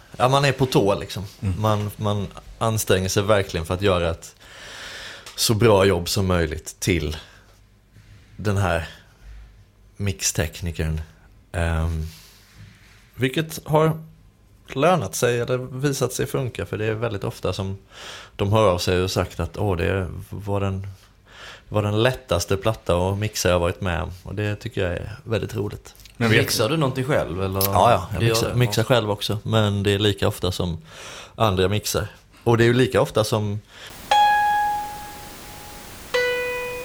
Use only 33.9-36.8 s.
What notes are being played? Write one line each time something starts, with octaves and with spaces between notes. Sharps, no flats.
G#5
B4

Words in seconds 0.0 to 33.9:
ja man är på tå liksom. Man, man anstränger sig verkligen för att göra ett så bra jobb som möjligt till den här mixteknikern. Ehm, vilket har lönat sig eller visat sig funka för det är väldigt ofta som de hör av sig och sagt att åh det var den, var den lättaste platta att mixa jag varit med om och det tycker jag är väldigt roligt. Men Mixar du någonting själv eller? Ja, ja, jag mixar, mixar själv också. Men det är lika ofta som andra mixar. Och det är ju lika ofta som